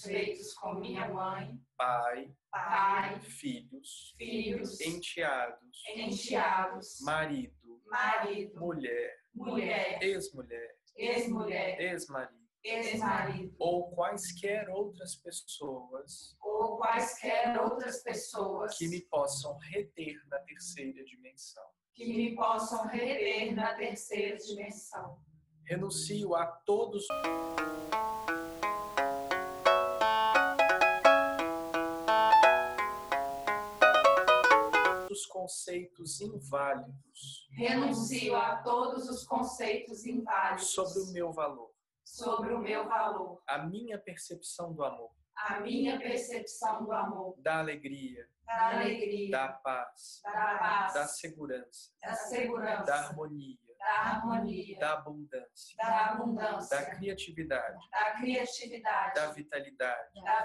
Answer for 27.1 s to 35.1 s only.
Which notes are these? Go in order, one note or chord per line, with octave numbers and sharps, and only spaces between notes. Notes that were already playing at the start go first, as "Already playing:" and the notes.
Already playing: C#4 D#5
E3
D#3
A3
E3
G#3
C#3
F#3
B2 C#5 E5
A3
C#4 D#5 F#5
E5 G#5
F#3
E5 G#5
C#4 E5 G#5
E3
E3
A3
A5
B2 E5 G#5
G#3
C#3
G#3
C#3 D#5 F#5
D#5
C#5 E5
F#3
B4 D#5
B4
D#3 A4 C#5
G#4 B4
F#3